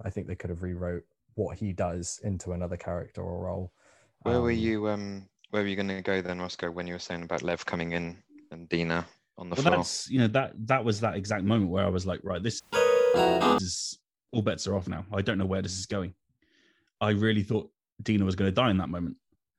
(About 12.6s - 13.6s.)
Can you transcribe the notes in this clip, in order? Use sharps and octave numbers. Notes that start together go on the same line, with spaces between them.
A#4 B4 C#5 D#5
F2 E4 F#4 A#5
F3 G#3 B3 C4 D4 D#4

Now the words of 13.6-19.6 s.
is all bets are off now. I don't know where this is going. I really thought Dina was going to die in that moment,